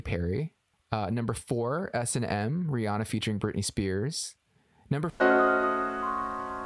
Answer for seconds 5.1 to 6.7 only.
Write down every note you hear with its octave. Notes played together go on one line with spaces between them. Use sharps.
A3 C#4 F#4 C5 D#5 F#6
F6
D#6
F6
D#6
C6
C#6
C6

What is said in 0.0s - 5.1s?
Perry. Uh, number four, S&M, Rihanna featuring Britney Spears. Number